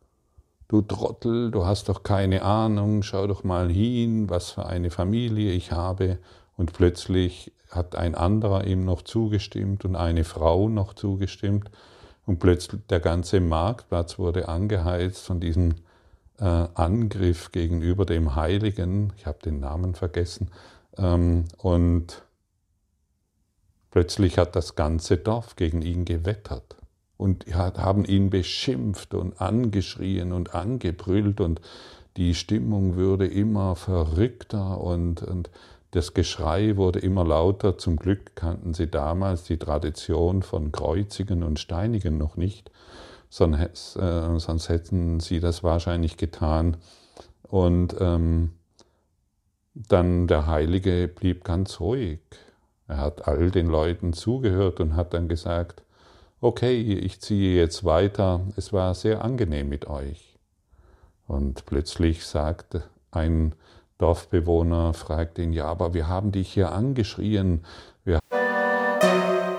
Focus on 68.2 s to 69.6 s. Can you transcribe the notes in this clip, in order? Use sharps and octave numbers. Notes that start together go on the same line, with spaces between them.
G3 A#3 B3 B4 D5
F#3 C5 D#5 E5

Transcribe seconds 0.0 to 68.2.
Du Trottel, du hast doch keine Ahnung, schau doch mal hin, was für eine Familie ich habe. Und plötzlich hat ein anderer ihm noch zugestimmt und eine Frau noch zugestimmt. Und plötzlich der ganze Marktplatz wurde angeheizt von diesem äh, Angriff gegenüber dem Heiligen, ich habe den Namen vergessen, ähm, und plötzlich hat das ganze Dorf gegen ihn gewettert und haben ihn beschimpft und angeschrien und angebrüllt und die Stimmung würde immer verrückter und, und das Geschrei wurde immer lauter. Zum Glück kannten sie damals die Tradition von Kreuzigen und Steinigen noch nicht sonst, äh, sonst hätten sie das wahrscheinlich getan. Und ähm, dann der Heilige blieb ganz ruhig. Er hat all den Leuten zugehört und hat dann gesagt, okay, ich ziehe jetzt weiter, es war sehr angenehm mit euch. Und plötzlich sagt ein Dorfbewohner fragt ihn, ja, aber wir haben dich hier angeschrien, wir